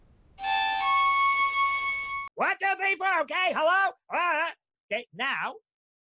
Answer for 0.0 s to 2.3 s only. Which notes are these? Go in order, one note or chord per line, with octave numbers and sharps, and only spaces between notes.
G5 A5
C#6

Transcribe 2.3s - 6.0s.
One, two, three, four. Okay, hello. Right. Okay, now